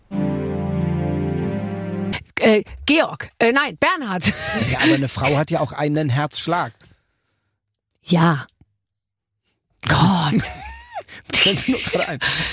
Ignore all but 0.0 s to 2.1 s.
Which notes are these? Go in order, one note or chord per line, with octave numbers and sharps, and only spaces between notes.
F2 D3 F3 G3
F3
G#2 F3 G3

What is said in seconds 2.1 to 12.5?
Äh, Georg, äh, nein, Bernhard. Ja, aber eine Frau hat ja auch einen Herzschlag. ja. Gott. Fällt.